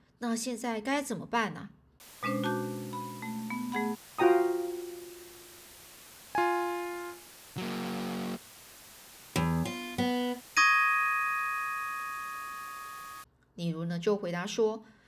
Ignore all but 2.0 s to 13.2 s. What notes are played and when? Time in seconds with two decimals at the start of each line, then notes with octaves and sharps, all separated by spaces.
2.23 B2 G#3 C#4 D4 C5
2.44 F#4 A5 D6 G6
2.93 B5
3.22 A3
3.50 B3
3.72 A3 G#4 F#5 B5
4.19 F4 F#4 G5 A#5 D#6
6.35 F4 G#5
7.57 F#3 A#3
9.36 E2
9.65 F4
9.98 B3
10.57 C#6 D#6 G#6 A#6 D#7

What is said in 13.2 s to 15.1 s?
李儒呢就回答说